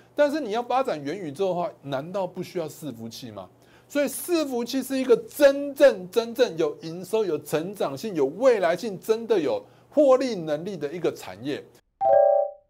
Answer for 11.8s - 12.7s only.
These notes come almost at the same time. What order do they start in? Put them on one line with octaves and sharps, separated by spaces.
G5 E5 C#5 D5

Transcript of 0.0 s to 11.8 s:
但是你要发展元宇宙的话，难道不需要伺服器吗？所以伺服器是一个真正、真正有营收、有成长性、有未来性、真的有获利能力的一个产业。